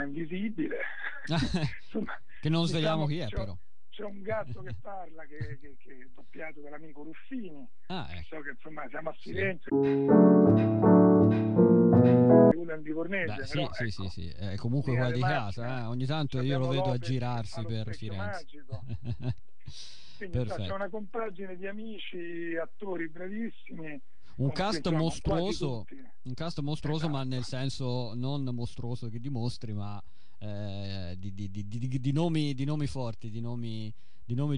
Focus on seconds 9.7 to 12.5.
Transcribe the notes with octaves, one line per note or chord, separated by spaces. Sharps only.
C#3
F#3 A3 D4
A2
F#3 A3 D4
A2
F3 A#3
B2
G#3 B3 E4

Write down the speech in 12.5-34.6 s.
sì. quello è in Livornese Beh, sì, però, sì, ecco, sì, sì, è comunque qua di casa eh? ogni tanto io lo vedo Lopez, aggirarsi per Firenze. quindi c'è una compagine di amici attori bravissimi un cast mostruoso, un cast mostruoso, esatto. ma nel senso non mostruoso che dimostri, ma eh, di, di, di, nomi, di nomi forti, di nomi di nomi